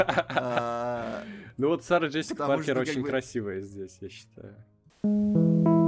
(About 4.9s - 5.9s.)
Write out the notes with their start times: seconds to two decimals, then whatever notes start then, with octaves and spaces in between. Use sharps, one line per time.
5.04 G#3
5.35 E3
5.66 E4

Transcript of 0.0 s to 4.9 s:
А, ну вот Сара Джессика Паркер очень красивая здесь, я считаю.